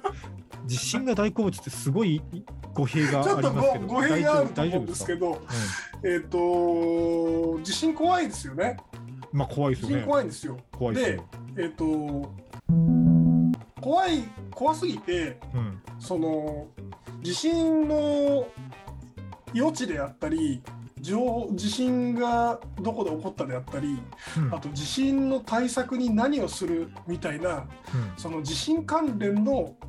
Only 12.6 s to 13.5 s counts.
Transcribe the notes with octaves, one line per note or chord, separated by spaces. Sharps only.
E3
B3
E3
B3